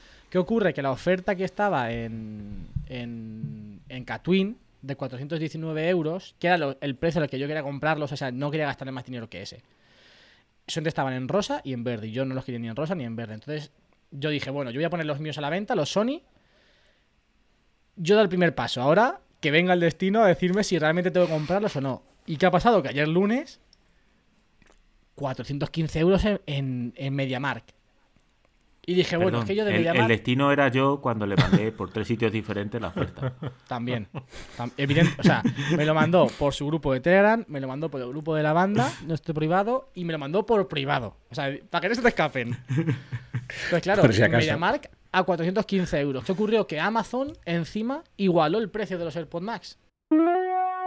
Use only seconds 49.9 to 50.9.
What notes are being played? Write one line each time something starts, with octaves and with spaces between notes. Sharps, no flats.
D#4
E4
F4
F#4